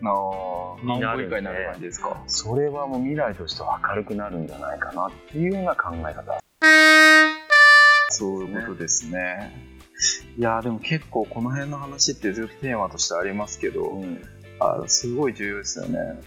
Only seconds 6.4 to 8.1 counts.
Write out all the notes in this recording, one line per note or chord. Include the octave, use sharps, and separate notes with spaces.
D#4
D5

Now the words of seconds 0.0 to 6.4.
ああ、になるんで半分以下になる感じですか。それはもう未来としては明るくなるんじゃないかなっていうような考え方。